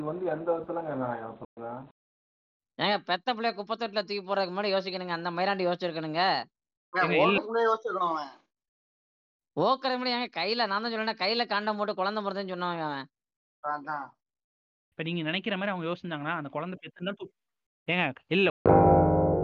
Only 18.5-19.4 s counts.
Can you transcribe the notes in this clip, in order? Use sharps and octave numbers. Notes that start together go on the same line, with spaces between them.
G#1 F2